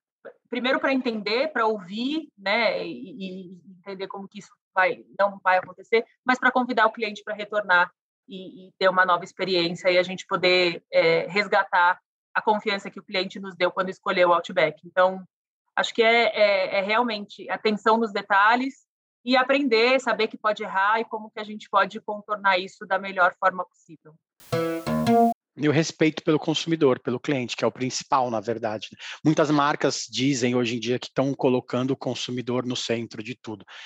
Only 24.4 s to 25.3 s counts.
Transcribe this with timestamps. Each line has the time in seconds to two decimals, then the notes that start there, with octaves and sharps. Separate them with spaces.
24.53 E3
24.87 D#2
25.07 A#3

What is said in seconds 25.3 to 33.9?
e o respeito pelo consumidor, pelo cliente, que é o principal, na verdade. Né? Muitas marcas dizem hoje em dia que estão colocando o consumidor no centro de tudo.